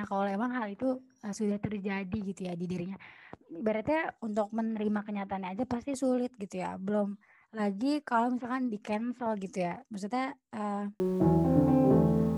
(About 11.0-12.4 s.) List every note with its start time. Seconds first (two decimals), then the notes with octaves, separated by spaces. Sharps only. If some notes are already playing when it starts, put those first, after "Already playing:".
Already playing: F#3
11.20 E2 E4
11.44 C4
11.55 D3
11.68 C4
11.83 G3
11.90 E2 A3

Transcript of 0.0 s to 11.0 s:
Kalau emang hal itu uh, sudah terjadi gitu ya di dirinya. Ibaratnya untuk menerima kenyataannya aja pasti sulit gitu ya. Belum lagi kalau misalkan di cancel gitu ya. Maksudnya uh,